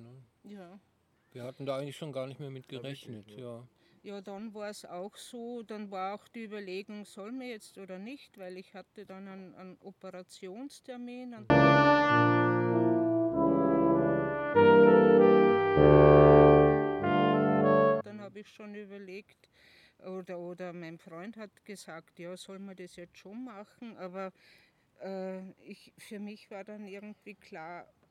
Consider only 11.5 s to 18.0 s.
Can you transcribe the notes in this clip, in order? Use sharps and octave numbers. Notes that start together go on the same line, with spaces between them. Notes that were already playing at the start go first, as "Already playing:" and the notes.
Already playing: C#2 C#3 E3 A#3 D4
A#2 F3 A#3
E4
C#2 C#3 E3 G3 E4
D4
G2 E3 A#3 A#4
A4
G4
D2 D3 A3
G2 D3 A3 F4
A4
C#5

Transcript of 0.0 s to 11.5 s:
Ne? Ja. Wir hatten da eigentlich schon gar nicht mehr mit gerechnet, ja. Ja, dann war es auch so, dann war auch die Überlegung, soll mir jetzt oder nicht, weil ich hatte dann einen, einen Operationstermin und mhm.